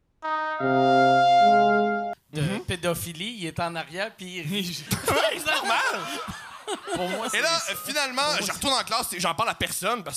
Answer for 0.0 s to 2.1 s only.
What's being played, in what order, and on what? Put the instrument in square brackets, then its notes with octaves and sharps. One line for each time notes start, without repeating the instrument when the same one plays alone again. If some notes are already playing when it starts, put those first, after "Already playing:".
[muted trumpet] D#4
[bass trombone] C3 [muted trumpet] F5
[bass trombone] G#3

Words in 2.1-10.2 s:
de Mhm. pédophilie, il est en arrière puis il rit. C'est normal. Pour moi, Et là, finalement, je retourne en classe, et j'en parle à personne parce